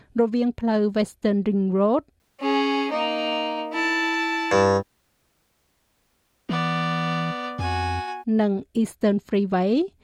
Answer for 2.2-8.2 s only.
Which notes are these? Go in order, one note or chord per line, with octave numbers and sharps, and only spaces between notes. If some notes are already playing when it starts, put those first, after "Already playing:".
C#4 G#4
A#3 D#4
E4 A5
G2
E3 B3 D5
F2 F#4 G#5